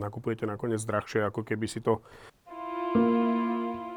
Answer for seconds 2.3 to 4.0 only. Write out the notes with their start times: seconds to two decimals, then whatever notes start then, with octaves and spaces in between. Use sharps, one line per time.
2.50 E4 F4
2.95 A#3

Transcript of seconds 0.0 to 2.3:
nakupujete nakoniec drahšie, ako keby si to...